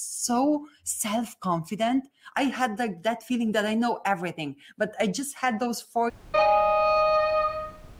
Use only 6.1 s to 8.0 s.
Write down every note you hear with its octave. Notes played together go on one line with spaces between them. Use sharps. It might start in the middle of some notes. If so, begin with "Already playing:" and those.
D5 D#5 G#5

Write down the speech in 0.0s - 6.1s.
so self confident. I had like that feeling that I know everything, but I just had those four